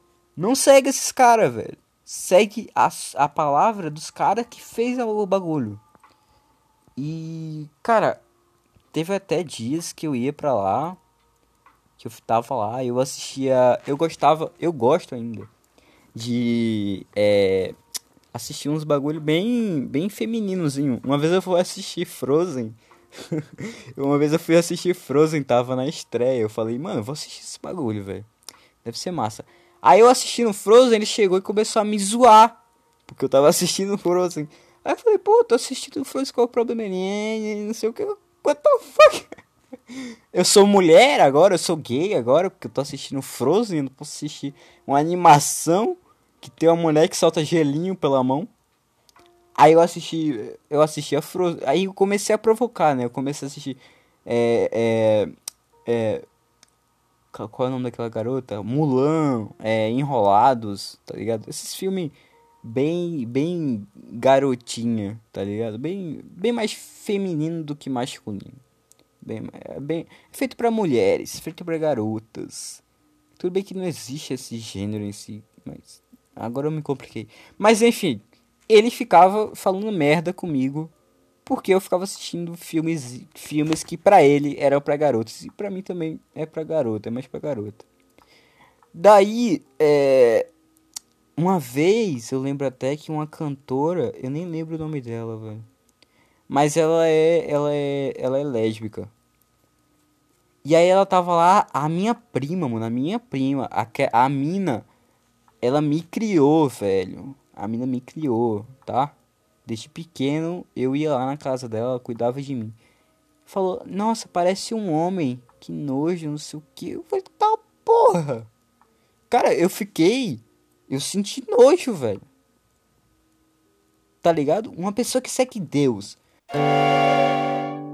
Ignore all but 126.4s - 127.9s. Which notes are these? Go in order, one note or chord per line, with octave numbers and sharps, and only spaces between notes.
D3 B3 D4 G4 C#5 D5 F5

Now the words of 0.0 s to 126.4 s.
Não segue esses caras, velho. Segue a, a palavra dos caras que fez o bagulho. E, cara, teve até dias que eu ia pra lá, que eu tava lá, eu assistia, eu gostava, eu gosto ainda de é, assistir uns bagulho bem bem femininozinho. Uma vez eu fui assistir Frozen. Uma vez eu fui assistir Frozen, tava na estreia. Eu falei, mano, vou assistir esse bagulho, velho. Deve ser massa. Aí eu assistindo Frozen, ele chegou e começou a me zoar. Porque eu tava assistindo Frozen. Aí eu falei, pô, tô assistindo Frozen, qual é o problema? Não sei o que. What the fuck? Eu sou mulher agora, eu sou gay agora, porque eu tô assistindo Frozen, eu não posso assistir uma animação que tem uma mulher que solta gelinho pela mão. Aí eu assisti, eu assisti a Frozen, aí eu comecei a provocar, né? Eu comecei a assistir é, é, é qual é o nome daquela garota? Mulan, é, Enrolados, tá ligado? Esses filmes bem bem garotinha, tá ligado? Bem bem mais feminino do que masculino. Bem, é bem é feito para mulheres, feito para garotas. Tudo bem que não existe esse gênero em si, mas agora eu me compliquei. Mas enfim, ele ficava falando merda comigo porque eu ficava assistindo filmes filmes que para ele eram para garotos e para mim também é para garota, é mais para garota. Daí, é, uma vez eu lembro até que uma cantora, eu nem lembro o nome dela, velho. Mas ela é, ela é, ela é lésbica. E aí ela tava lá, a minha prima, mano, a minha prima, a, a mina, ela me criou, velho. A mina me criou, tá? Desde pequeno eu ia lá na casa dela, ela cuidava de mim. Falou, nossa, parece um homem, que nojo, não sei o que. Eu falei, tá porra. Cara, eu fiquei, eu senti nojo, velho. Tá ligado? Uma pessoa que segue Deus,